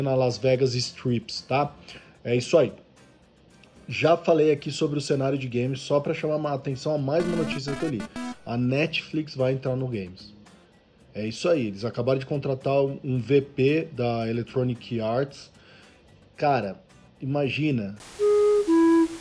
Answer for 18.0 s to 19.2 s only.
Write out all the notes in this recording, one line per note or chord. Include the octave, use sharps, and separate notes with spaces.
G#4
E4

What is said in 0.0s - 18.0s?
na Las Vegas Strips, tá? É isso aí. Já falei aqui sobre o cenário de games, só para chamar a atenção a mais uma notícia que eu li. A Netflix vai entrar no games. É isso aí, eles acabaram de contratar um VP da Electronic Arts. Cara, imagina,